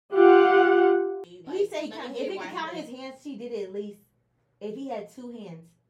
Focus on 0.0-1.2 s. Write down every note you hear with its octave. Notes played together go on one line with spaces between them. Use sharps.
F4 G4 F#5